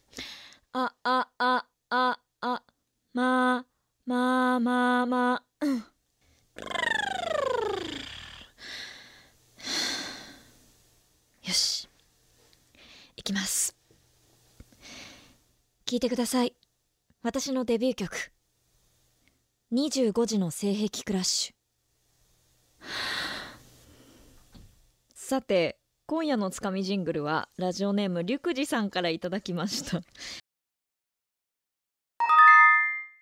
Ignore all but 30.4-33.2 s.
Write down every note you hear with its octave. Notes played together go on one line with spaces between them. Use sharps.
A#5
D#6
A6
C7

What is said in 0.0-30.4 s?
あああああまあまあまあま。あよし。いきます。聞いてください。私のデビュー曲。25時の性癖クラッシュ。さて今夜のつかみジングルはラジオネームリュクジさんからいただきました。